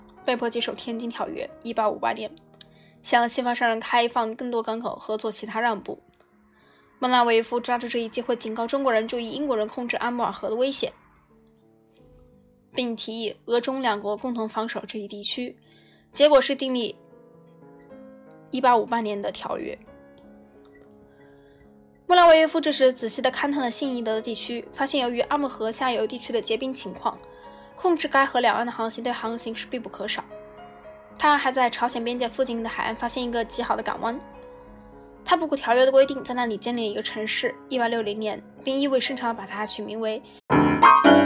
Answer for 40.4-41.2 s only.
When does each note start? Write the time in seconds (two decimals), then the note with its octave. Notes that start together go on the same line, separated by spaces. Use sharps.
40.50 F1 D2
40.82 A#5 C6 C#6 D#6 G6
41.04 G2 C#4 E4 F#6 G7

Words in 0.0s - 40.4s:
被迫接受《天津条约》。一八五八年，向西方商人开放更多港口和做其他让步。孟拉维夫抓住这一机会，警告中国人注意英国人控制阿穆尔河的危险。并提议俄中两国共同防守这一地区，结果是订立 1858年的条约。穆拉维耶夫这时仔细地勘探了新伊德的地区，发现由于阿穆河下游地区的结冰情况，控制该河两岸的航行对航行是必不可少。他还在朝鲜边界附近的海岸发现一个极好的港湾，他不顾条约的规定，在那里建立一个城市。1860年，并意味深长地把它取名为